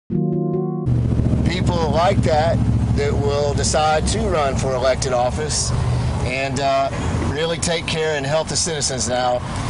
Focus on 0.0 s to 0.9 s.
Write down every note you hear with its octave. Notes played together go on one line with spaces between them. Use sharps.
D#3 F#3 A#3 F4
F4
F#4